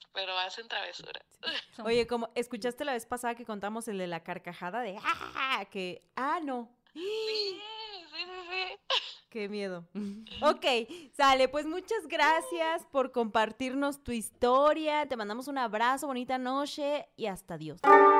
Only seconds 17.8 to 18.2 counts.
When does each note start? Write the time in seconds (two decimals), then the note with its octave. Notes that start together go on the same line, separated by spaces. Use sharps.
17.84 C#4
17.86 G4
17.89 D4
17.92 A4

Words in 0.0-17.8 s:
pero hacen travesuras. Oye, como escuchaste la vez pasada que contamos el de la carcajada de ¡ah! que ah, no. Sí, sí, sí, sí. Qué miedo. Ok, sale, pues muchas gracias por compartirnos tu historia. Te mandamos un abrazo, bonita noche y hasta Dios.